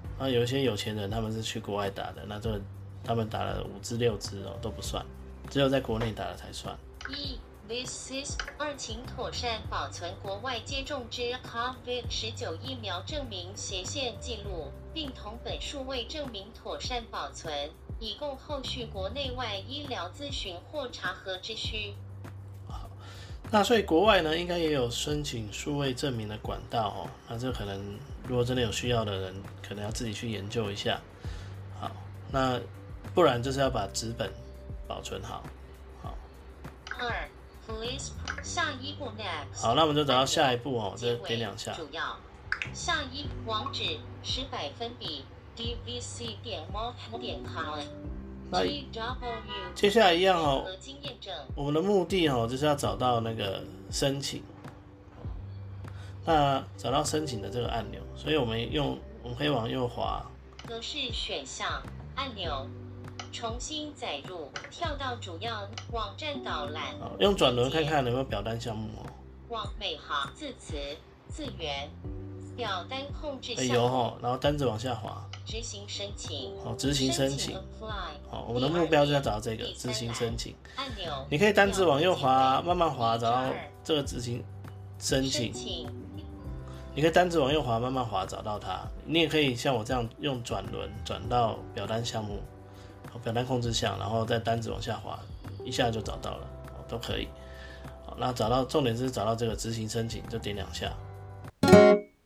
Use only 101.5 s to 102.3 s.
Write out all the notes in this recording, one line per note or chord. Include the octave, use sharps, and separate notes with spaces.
G#3 C#4 F#4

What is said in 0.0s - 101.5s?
那有一些有钱人他们是去国外打的，那这个他们打了五支六支哦都不算，只有在国内打了才算。一 This is 二，请妥善保存国外接种之 COVID 十九疫苗证明斜线记录，并同本数位证明妥善保存，以供后续国内外医疗咨询或查核之需。那所以国外呢，应该也有申请数位证明的管道哦。那这可能如果真的有需要的人，可能要自己去研究一下。好，那不然就是要把纸本保存好。好，二 Please 下一步 Next。好，那我们就找到下一步哦，就结尾点两下。主要下一网址十百分比 dvc 点 mo 点 com 接下来一样哦。我们的目的哦，就是要找到那个申请。那找到申请的这个按钮，所以我们用我们可以往右滑，格式选项按钮，重新载入，跳到主要网站导览，好，用转轮看看有没有表单项目哦。往每行字词字源，表单控制哎项目，有哦，然后单子往下滑，执行申请，好，执行申请。好，我们的目标就是要找到这个第执行申请。按钮，你可以单子往右滑，慢慢滑，找到二这个执行申请你可以单子往右滑，慢慢滑，找到它。你也可以像我这样用转轮转到表单项目，表单控制项，然后再单子往下滑，一下就找到了，哦都可以。好，那找到重点是找到这个执行申请，就点两下。